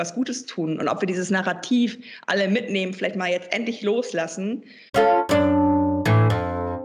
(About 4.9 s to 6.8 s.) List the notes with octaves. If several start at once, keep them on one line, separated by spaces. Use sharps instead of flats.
C#4 F4 A4
F#2 D4
A2 E3
F2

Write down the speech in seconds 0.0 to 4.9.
was Gutes tun und ob wir dieses Narrativ alle mitnehmen, vielleicht mal jetzt endlich loslassen